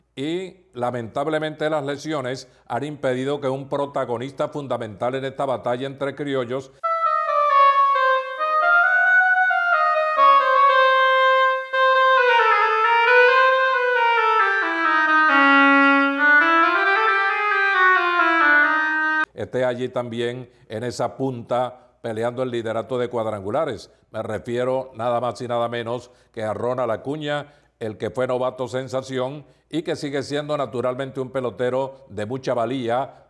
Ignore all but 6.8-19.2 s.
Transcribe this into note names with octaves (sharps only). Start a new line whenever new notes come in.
E5
D#5
D5
C#5
C#5
C5
D#5
F5
F#5
F#5
F#5
F#5
F5
D#5
D#5
C#5
C5
C#5
C5
C5
C5
B4
A#4
A4
G#4
A4
A#4
B4
C5
C5
B4
A#4
A4
G4
E4
D#4
D#4
C#4
D4
E4
F4
G4
G4
A4
G4
G#4
G4
F#4
F4
E4
D4
D#4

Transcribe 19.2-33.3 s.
esté allí también en esa punta peleando el liderato de cuadrangulares. Me refiero nada más y nada menos que a Ronald Acuña, el que fue novato sensación y que sigue siendo naturalmente un pelotero de mucha valía